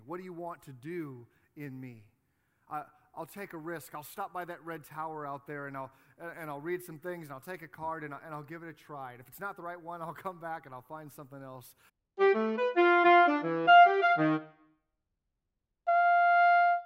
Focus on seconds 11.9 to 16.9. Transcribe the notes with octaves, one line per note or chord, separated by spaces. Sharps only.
G4
A3
B4
F4
F4
D4
E3
F5
G4
F5
D#3
F5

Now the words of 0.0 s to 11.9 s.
What do you want to do in me? Uh, I'll take a risk. I'll stop by that red tower out there and I'll, and I'll read some things and I'll take a card and I'll, and I'll give it a try. And if it's not the right one, I'll come back and I'll find something else